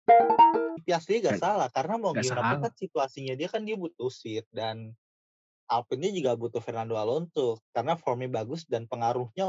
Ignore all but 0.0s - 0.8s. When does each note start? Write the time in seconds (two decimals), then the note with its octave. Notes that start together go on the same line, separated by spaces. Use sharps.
0.08 A#4 F5
0.20 E4 G5
0.30 A5
0.39 E4 A#5
0.54 A#4 A5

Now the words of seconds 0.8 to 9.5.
Piastri gak Nggak- salah karena mau nggak gimana salah. kan situasinya dia kan dia butuh seat dan Alpine juga butuh Fernando Alonso karena formnya bagus dan pengaruhnya